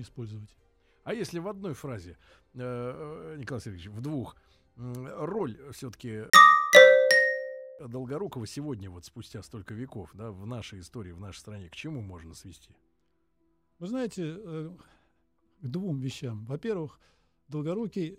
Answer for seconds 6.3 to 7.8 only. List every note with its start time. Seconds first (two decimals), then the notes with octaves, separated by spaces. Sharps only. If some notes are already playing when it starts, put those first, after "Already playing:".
6.33 D6 D#6 A#6
6.73 C5 D5 B6
7.11 A#6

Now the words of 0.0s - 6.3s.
использовать. А если в одной фразе, э, э, Николай Сергеевич, в двух, роль все-таки